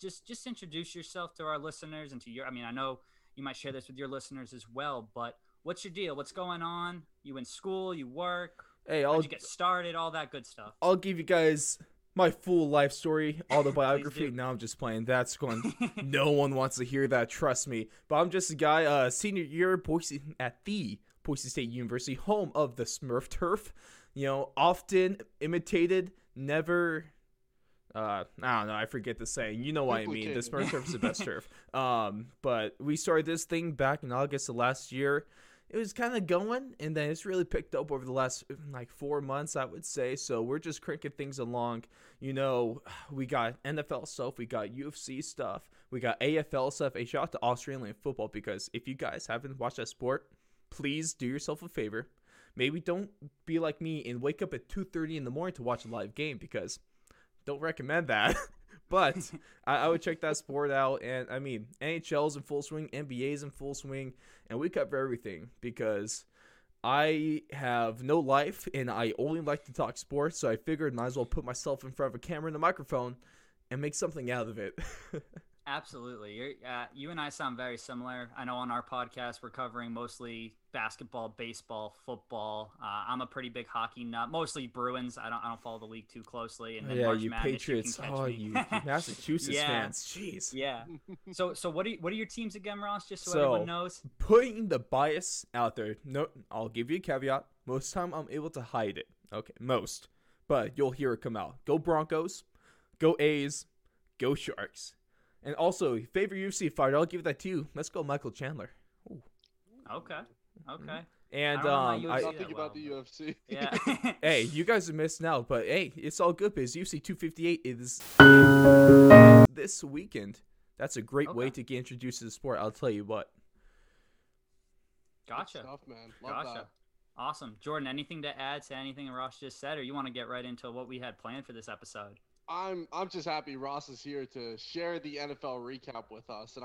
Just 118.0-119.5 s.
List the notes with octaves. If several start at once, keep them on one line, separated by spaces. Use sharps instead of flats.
C#3 F#6
C#3
C#4
C#3
A#2 D#5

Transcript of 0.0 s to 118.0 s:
Just just introduce yourself to our listeners and to your. I mean, I know you might share this with your listeners as well, but what's your deal? What's going on? You in school? You work? Hey, I'll you get started? All that good stuff. I'll give you guys my full life story, autobiography. now I'm just playing. That's going. no one wants to hear that. Trust me. But I'm just a guy. Uh, senior year, Boise at the Boise State University, home of the Smurf turf. You know, often imitated, never. Uh, I don't know. I forget the saying. You know what I mean. The. Smurf turf is the best turf. Um, but we started this thing back in August of last year. It was kind of going, and then it's really picked up over the last like four months, I would say. So we're just cranking things along. You know, we got NFL stuff, we got UFC stuff, we got AFL stuff. A shout out to Australian football because if you guys haven't watched that sport, please do yourself a favor. Maybe don't be like me and wake up at two thirty in the morning to watch a live game because don't recommend that. but I, I would check that sport out. And I mean, NHL's in full swing, NBA's in full swing, and we cover everything because I have no life and I only like to talk sports. So I figured might as well put myself in front of a camera and a microphone and make something out of it. Absolutely. You're, uh, you and I sound very similar. I know on our podcast we're covering mostly basketball, baseball, football. Uh, I'm a pretty big hockey nut, mostly Bruins. I don't I don't follow the league too closely. And then yeah, March you Madness, Patriots. You oh, you Massachusetts Yeah. fans. Jeez. yeah. So so what are you, what are your teams again, Ross? Just so, So- everyone knows. putting the bias out there. No, I'll give you a caveat. Most time I'm able to hide it. Okay, most, but you'll hear it come out. Go Broncos, go A's, go Sharks, and also favorite UFC fighter. I'll give that to you. Let's go Michael Chandler. Ooh. Okay. Okay. And I don't know my um, I, Nothing that about the UFC. Yeah. hey, you guys are missing out, but hey, it's all good because UFC 258 is